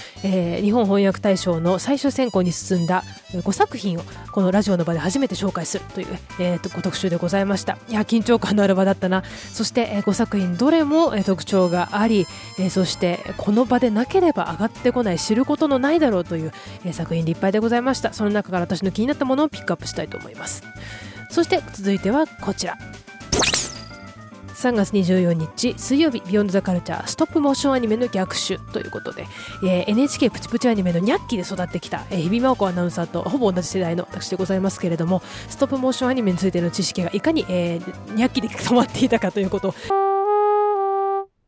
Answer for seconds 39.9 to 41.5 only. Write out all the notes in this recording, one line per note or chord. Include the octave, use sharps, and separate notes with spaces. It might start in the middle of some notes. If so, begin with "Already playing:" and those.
Already playing: G4
G#4
G4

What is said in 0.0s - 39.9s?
えー、日本翻訳大賞の最終選考に進んだ5作品を このラジオの場で初めて紹介するという、えー、特集でございました。いや緊張感のある場だったな。そして、えー、5作品どれも、えー、特徴があり、えー、そしてこの場でなければ上がってこない知ることのないだろうという、えー、作品でいっぱいでございました。その中から私の気になったものをピックアップしたいと思います。そして続いてはこちら。3月24日水曜日ビヨンドザカルチャーストップモーションアニメの逆襲ということで、えー、NHK プチプチアニメのニャッキで育ってきた、えー、日比真央子アナウンサーとほぼ同じ世代の私でございますけれどもストップモーションアニメについての知識がいかに、えー、ニャッキで止まっていたかということを